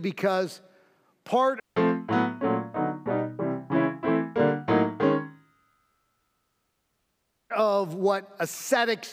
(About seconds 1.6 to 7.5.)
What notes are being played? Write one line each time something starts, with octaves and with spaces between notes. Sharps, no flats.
F3 A3 C4
A2 F#3 B3
A#2 F#3 A3 C#4
D3 F#3 B3 D#4
B2 G3 B3 D#4
C3 E3 G3
C#3 E3 G#3 C#4 E4
E3 A3 C4 E4
D3 G3 A#3
A2 F#3 A#3 D#4
D#3 G#3 C#4